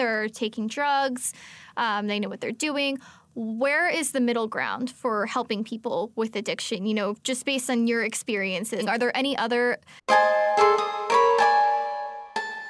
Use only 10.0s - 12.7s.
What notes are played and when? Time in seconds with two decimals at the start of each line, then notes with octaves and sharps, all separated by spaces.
10.08 C5 D#5 G#5 A5
10.57 G#4 A4 D5 C6
10.78 D#6
11.10 A#4 C#5 B5
11.38 D5 G#5 A5
12.36 A5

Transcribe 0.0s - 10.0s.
They're taking drugs. Um, they know what they're doing. Where is the middle ground for helping people with addiction? You know, just based on your experiences, are there any other